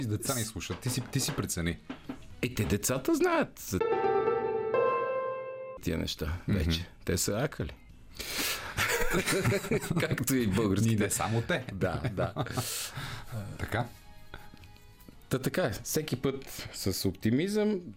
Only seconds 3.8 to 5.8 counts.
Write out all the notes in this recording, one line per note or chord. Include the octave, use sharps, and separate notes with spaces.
A4
G4
G4
G4
A4
C5